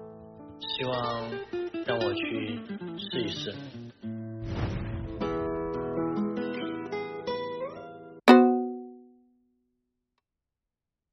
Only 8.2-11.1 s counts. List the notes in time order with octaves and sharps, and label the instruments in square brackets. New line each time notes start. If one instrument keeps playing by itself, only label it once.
[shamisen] B3 F#4 C5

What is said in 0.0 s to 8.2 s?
希望让我去试一试。